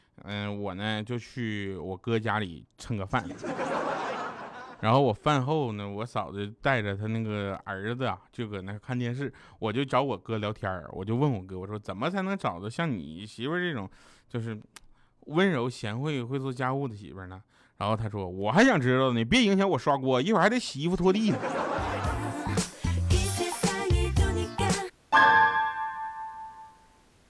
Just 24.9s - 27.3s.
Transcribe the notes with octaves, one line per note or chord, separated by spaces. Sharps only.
A5 C6 D6 G6 G#6